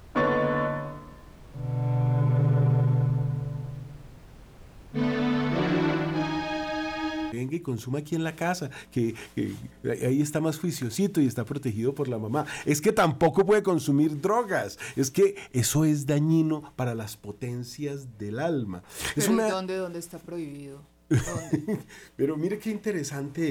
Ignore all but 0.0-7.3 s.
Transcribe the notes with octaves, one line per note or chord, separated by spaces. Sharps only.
F#1 D3 B3 C#5 C#6 A6
B2 D3
D3 A3 B3 A4
D#3 F3 D4 E4 F#4
D#4 G#5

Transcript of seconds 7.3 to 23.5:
venga y consuma aquí en la casa, que, ahí está más juiciosito y está protegido por la mamá. Es que tampoco puede consumir drogas, es que eso es dañino para las potencias del alma. es una... ¿dónde, ¿Dónde está prohibido? Pero mire qué interesante